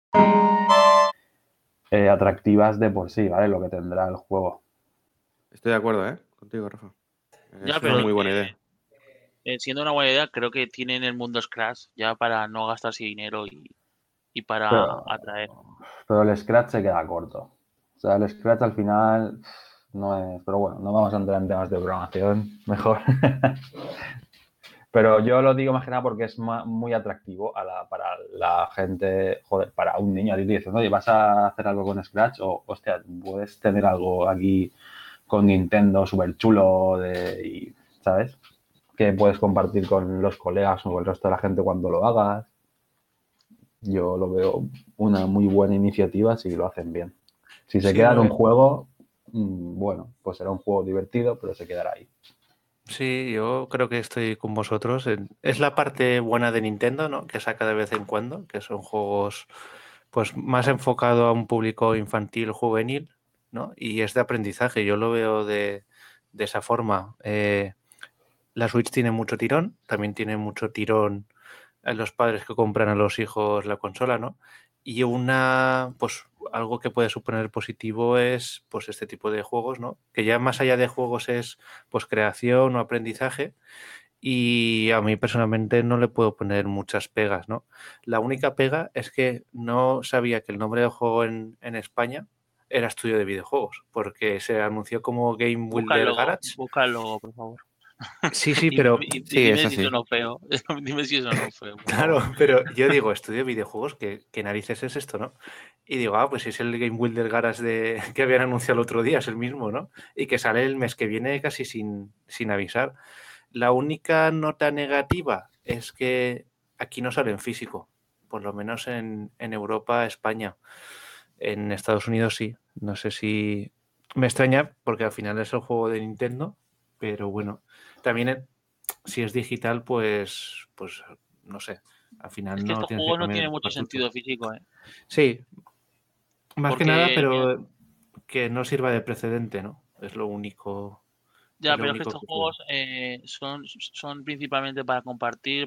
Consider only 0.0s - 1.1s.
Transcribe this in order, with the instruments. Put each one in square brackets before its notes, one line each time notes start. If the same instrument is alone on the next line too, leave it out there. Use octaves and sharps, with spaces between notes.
[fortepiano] G3 G#3 [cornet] A#5
[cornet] D5 [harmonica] E5 A5 C6